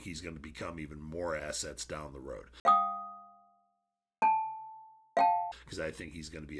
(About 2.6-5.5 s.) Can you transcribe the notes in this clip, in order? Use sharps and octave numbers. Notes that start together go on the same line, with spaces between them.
F5 G5 D#6
G#5 A5
F5 G5 A5